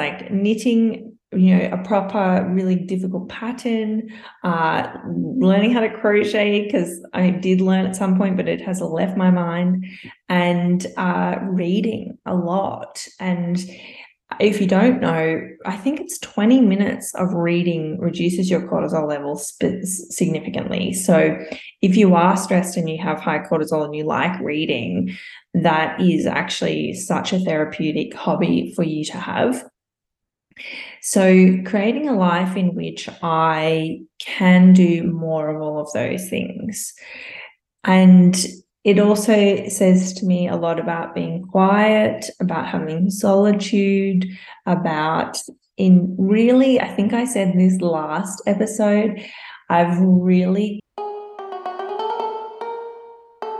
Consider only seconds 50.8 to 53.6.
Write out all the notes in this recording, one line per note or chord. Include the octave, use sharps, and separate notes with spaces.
G#4
G4
F#4
F#4
G4
G#4
A4
A#4
A4
A#4
A4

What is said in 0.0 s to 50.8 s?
like knitting you know a proper really difficult pattern uh learning how to crochet because i did learn at some point but it has left my mind and uh reading a lot. And if you don't know i think it's 20 minutes of reading reduces your cortisol levels significantly. So if you are stressed and you have high cortisol and you like reading that is actually such a therapeutic hobby for you to have so, creating a life in which I can do more of all of those things. And it also says to me a lot about being quiet, about having solitude, about in really, I think I said this last episode, I've really